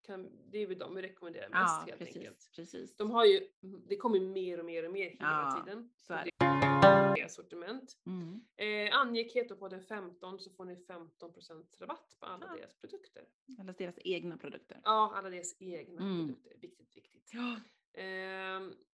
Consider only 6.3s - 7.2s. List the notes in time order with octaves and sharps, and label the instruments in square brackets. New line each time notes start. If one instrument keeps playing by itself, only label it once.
[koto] C#3 [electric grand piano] F4
[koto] C#3
G3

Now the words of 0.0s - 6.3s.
Kan, det är väl de vi rekommenderar mest Ja, helt enkelt. precis. precis. De har ju, det kommer mer och mer och mer hela Ja, tiden så är det.